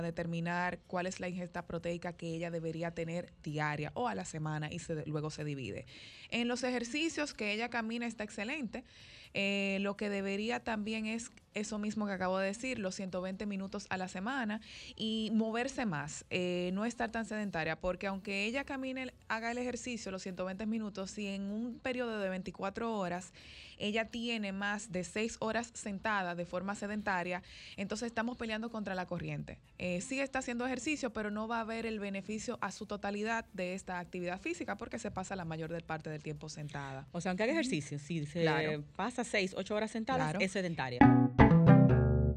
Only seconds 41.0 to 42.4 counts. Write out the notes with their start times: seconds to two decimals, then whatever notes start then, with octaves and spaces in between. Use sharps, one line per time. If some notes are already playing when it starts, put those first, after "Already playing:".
41.01 B2 B3 C#4
41.39 D#1 C2 A3 C#4
41.51 E3
41.67 C3 E3 G3 C4
41.89 D2 B2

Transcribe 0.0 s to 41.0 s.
determinar cuál es la ingesta proteica que ella debería tener diaria o a la semana y se, luego se divide. En los ejercicios que ella camina está excelente. Eh, lo que debería también es eso mismo que acabo de decir, los 120 minutos a la semana y moverse más, eh, no estar tan sedentaria, porque aunque ella camine, haga el ejercicio los 120 minutos, si en un periodo de 24 horas ella tiene más de 6 horas sentada de forma sedentaria, entonces estamos peleando contra la corriente. Eh, sí está haciendo ejercicio, pero no va a ver el beneficio a su totalidad de esta actividad física porque se pasa la mayor parte del tiempo sentada. O sea, aunque haga ejercicio, si se pasa 6, 8 horas sentada, es sedentaria.